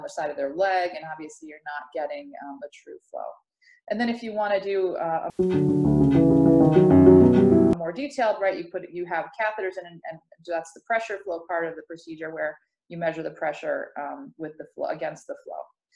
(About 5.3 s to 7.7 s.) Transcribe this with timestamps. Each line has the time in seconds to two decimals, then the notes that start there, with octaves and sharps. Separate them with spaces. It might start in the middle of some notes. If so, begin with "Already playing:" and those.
5.39 F#3
5.54 D3
5.68 D3
5.84 D2
6.00 C#3
6.15 E3
6.30 C#3
6.46 E3
6.60 D#3
6.76 F#3
6.90 F#2
7.06 F#3
7.21 B2
7.36 G3
7.51 E4